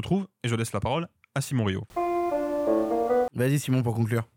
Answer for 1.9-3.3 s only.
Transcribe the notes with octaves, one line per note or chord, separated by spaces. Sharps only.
F4
D4
A2
A#3
B3